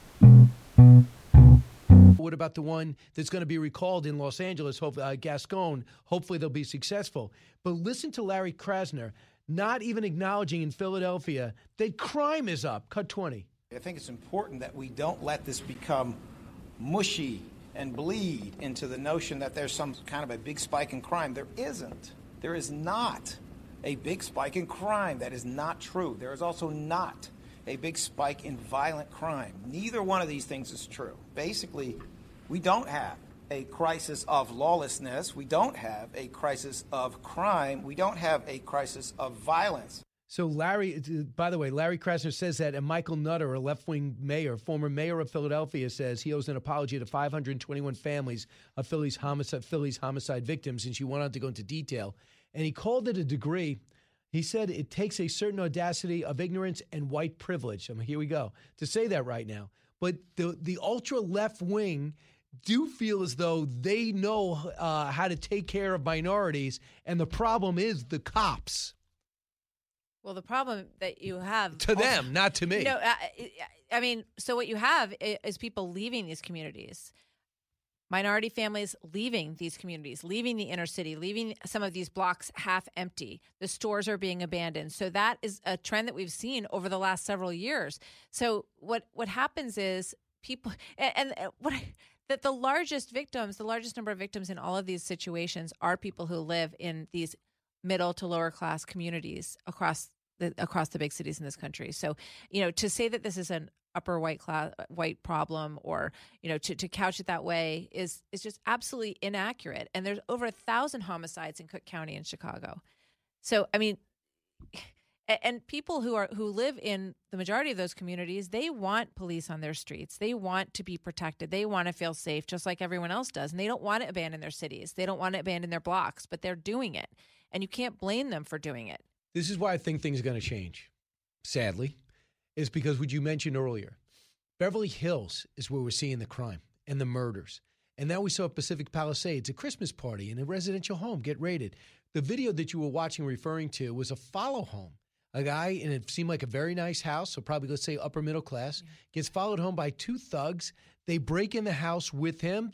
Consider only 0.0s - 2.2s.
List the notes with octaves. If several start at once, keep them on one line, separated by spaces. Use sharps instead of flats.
B2 G#3 C#4
B2 B3
C#2 B2 B3
F#2 F#3 B3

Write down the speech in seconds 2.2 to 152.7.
What about the one that's going to be recalled in Los Angeles? Uh, Gascon. Hopefully they'll be successful. But listen to Larry Krasner, not even acknowledging in Philadelphia that crime is up. Cut twenty. I think it's important that we don't let this become mushy and bleed into the notion that there's some kind of a big spike in crime. There isn't. There is not a big spike in crime. That is not true. There is also not a big spike in violent crime. Neither one of these things is true. Basically, we don't have a crisis of lawlessness. We don't have a crisis of crime. We don't have a crisis of violence. So Larry, by the way, Larry Krasner says that, and Michael Nutter, a left-wing mayor, former mayor of Philadelphia, says he owes an apology to 521 families of Philly's homicide, Philly's homicide victims, and she went on to go into detail. And he called it a degree. He said it takes a certain audacity of ignorance and white privilege. I mean, here we go to say that right now. But the the ultra left wing do feel as though they know uh, how to take care of minorities, and the problem is the cops. Well, the problem that you have To them, not to me. No, I, I mean, so what you have is people leaving these communities, minority families leaving these communities, leaving the inner city, leaving some of these blocks half empty. The stores are being abandoned. So that is a trend that we've seen over the last several years. So what what happens is people and, and what I, that the largest victims, the largest number of victims in all of these situations are people who live in these middle to lower class communities across the across the big cities in this country. So, you know, to say that this is an upper white class white problem or you know to, to couch it that way is is just absolutely inaccurate. And there's over a thousand homicides in cook county in chicago. So i mean and people who are who live in the majority of those communities they want police on their streets. They want to be protected. They want to feel safe just like everyone else does. And they don't want to abandon their cities. They don't want to abandon their blocks but they're doing it. And you can't blame them for doing it This is why I think things are going to change, sadly, is because what you mentioned earlier. Beverly Hills is where we're seeing the crime and the murders. And now we saw Pacific Palisades, a Christmas party in a residential home get raided. The video that you were watching referring to was a follow home. A guy, and it seemed like a very nice house, so probably let's say upper middle class, gets followed home by two thugs. They break in the house with him.